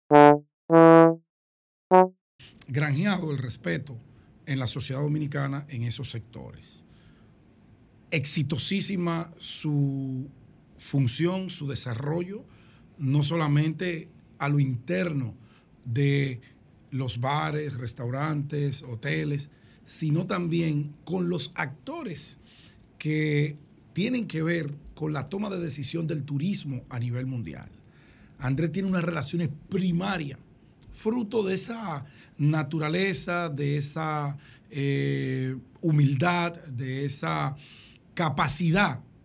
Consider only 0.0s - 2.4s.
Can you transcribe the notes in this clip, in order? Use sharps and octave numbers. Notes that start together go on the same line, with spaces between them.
D3
E3
F#3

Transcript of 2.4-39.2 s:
granjeado el respeto en la sociedad dominicana en esos sectores exitosísima su función, su desarrollo, no solamente a lo interno de los bares, restaurantes, hoteles, sino también con los actores que tienen que ver con la toma de decisión del turismo a nivel mundial. Andrés tiene unas relaciones primarias, fruto de esa naturaleza, de esa eh, humildad, de esa capacidad